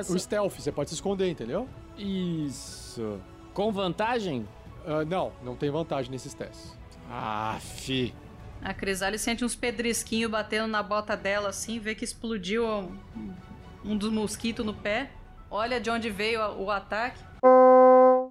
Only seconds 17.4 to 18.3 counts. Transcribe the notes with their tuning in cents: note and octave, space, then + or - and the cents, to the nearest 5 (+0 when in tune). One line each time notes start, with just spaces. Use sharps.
C4 -40